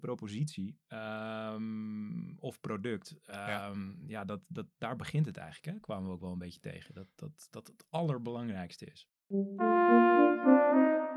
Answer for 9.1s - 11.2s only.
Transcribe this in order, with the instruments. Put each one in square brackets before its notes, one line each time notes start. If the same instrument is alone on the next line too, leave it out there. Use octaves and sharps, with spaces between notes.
[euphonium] G3
[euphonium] A3 [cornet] F4
[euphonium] A#3
D4
[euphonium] C4 [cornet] D4
[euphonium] C4 [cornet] D#4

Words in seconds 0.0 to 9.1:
propositie ehm, of product. ehm, ja, dat, dat, daar begint het eigenlijk. Hè? Kwamen we ook wel een beetje tegen. Dat dat, dat het allerbelangrijkste is.